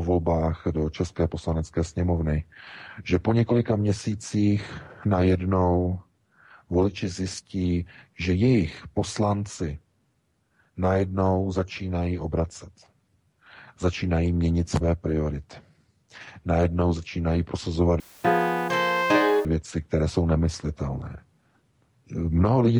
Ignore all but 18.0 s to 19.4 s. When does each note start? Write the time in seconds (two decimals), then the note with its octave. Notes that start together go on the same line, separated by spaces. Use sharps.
18.24 F3 B3 G#4
18.70 A#3 A4 C5
19.10 G#3 D#4 F#4 G#4 D5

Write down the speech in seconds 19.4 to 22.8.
věci, které jsou nemyslitelné. Mnoho lidí